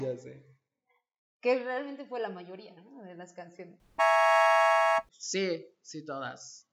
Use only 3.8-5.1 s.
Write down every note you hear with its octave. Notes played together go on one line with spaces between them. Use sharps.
E5 G#5 A#5 C#6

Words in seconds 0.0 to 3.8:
Ya sé. Que realmente fue la mayoría, ¿no? De las canciones.